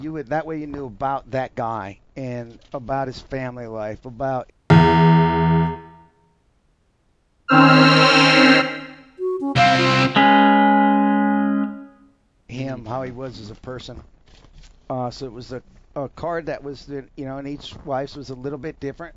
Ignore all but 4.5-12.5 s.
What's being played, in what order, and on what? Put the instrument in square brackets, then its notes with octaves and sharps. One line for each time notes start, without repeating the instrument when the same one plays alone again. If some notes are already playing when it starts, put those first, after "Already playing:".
[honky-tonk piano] E2
[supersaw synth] D#3 C4 C#4 C5 E6 F6
[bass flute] F#4
C#4
[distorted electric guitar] C2 C4 [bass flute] F5
[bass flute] F4
[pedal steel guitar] G#3 C#4 B4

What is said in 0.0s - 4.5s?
You would that way you knew about that guy and about his family life, about